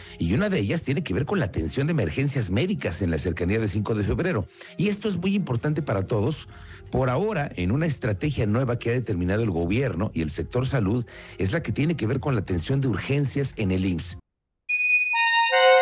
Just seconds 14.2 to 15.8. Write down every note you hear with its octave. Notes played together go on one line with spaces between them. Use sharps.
D#7
A#5
C5 F#5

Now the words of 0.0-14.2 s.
y una de ellas tiene que ver con la atención de emergencias médicas en la cercanía de 5 de febrero. Y esto es muy importante para todos por ahora, en una estrategia nueva que ha determinado el gobierno y el sector salud, es la que tiene que ver con la atención de urgencias en el IMSS.